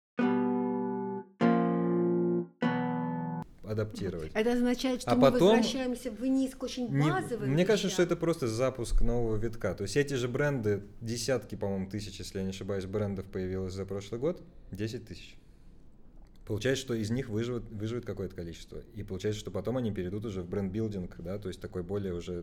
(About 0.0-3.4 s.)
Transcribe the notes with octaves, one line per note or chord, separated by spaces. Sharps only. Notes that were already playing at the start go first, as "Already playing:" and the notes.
B2 G3 B3
A#2 F3 A#3 C#4
E2 B2 F#3 B3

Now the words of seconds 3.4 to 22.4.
адаптировать. Это означает, что а мы потом... возвращаемся вниз к очень Не- базовым Мне кажется, что это просто запуск нового витка. То есть эти же бренды, десятки, по-моему, тысяч, если я не ошибаюсь, брендов появилось за прошлый год, 10 тысяч. Получается, что из них выживет, выживет какое-то количество. И получается, что потом они перейдут уже в бренд-билдинг, да, то есть такой более уже